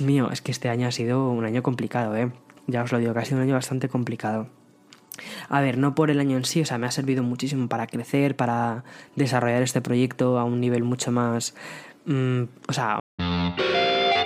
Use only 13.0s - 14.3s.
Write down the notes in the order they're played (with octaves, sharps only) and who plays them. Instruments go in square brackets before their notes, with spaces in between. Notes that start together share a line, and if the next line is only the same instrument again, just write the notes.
[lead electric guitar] F2
[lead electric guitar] F#4 [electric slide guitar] G4 A#4 C5
[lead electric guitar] F5
[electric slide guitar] A4 G5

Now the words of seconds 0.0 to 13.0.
mío, es que este año ha sido un año complicado, ¿eh? Ya os lo digo, que ha sido un año bastante complicado. A ver, no por el año en sí, o sea, me ha servido muchísimo para crecer, para desarrollar este proyecto a un nivel mucho más Mm, o sea, a